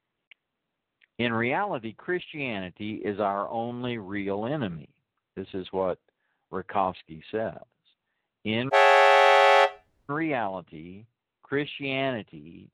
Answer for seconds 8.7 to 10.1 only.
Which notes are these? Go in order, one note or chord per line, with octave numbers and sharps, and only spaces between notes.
G#4 C#5 E5 F#5 G5 A5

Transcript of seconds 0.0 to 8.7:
In reality, Christianity is our only real enemy. This is what Rakovsky says. In